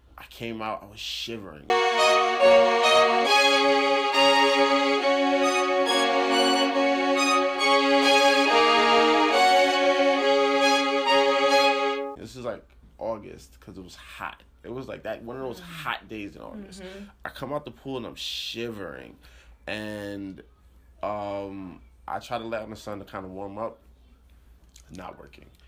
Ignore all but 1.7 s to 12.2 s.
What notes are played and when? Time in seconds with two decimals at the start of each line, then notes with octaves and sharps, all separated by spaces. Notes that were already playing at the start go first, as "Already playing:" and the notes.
Already playing: A#3 F#4
1.97 D#5
2.40 A#3 F#4 C#5
2.84 D#5
3.26 C#4 G#4 G#5
4.13 C#4 G#4 A#5
4.99 C#4 F#4
5.43 D#6
5.86 A#3 C#4 F#4 G#6
6.30 F#6
6.72 C#4 F#4
7.16 D#6
7.59 C#4 G#4 C#6
8.03 G#5
8.45 A#3 D#4 G#4
9.32 C#4 F#4 F#5
10.19 C#4 G#4
10.62 G#5
11.05 C#4 G#4 A#5
11.49 G#5